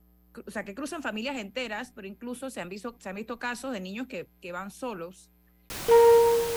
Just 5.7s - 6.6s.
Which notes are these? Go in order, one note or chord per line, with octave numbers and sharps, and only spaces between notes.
A#4 A#5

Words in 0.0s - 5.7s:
o sea, que cruzan familias enteras, pero incluso se han visto, se han visto casos de niños que, que van solos.